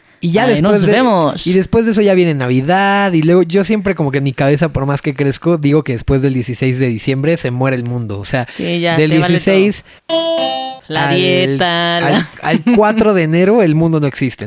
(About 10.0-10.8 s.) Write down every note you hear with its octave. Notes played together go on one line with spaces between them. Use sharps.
E4
C4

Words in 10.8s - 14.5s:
La al, dieta, al, la- al 4 de enero el mundo no existe.